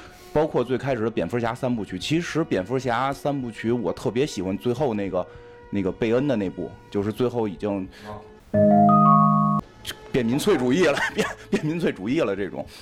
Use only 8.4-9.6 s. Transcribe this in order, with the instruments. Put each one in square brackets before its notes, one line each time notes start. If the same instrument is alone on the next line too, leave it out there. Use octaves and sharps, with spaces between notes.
[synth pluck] G#2 D#3 G#3 [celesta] D#5
[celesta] F5
D#6
C#6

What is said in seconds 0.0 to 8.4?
包括最开始的蝙蝠侠三部曲，其实蝙蝠侠三部曲我特别喜欢最后那个那个贝恩的那部，就是最后已经